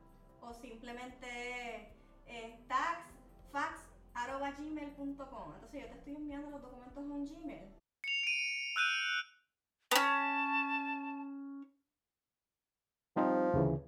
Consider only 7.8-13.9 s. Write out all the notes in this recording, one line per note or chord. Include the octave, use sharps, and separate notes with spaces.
C#7 F7
D7 D#7
E6 F#6 G6 D#7
B3 C#4 A5
F3 G3 C4 D#4
D2 C#3 E3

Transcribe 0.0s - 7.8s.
o simplemente eh, tax fax.gmail.com. Entonces yo te estoy enviando los documentos a un Gmail.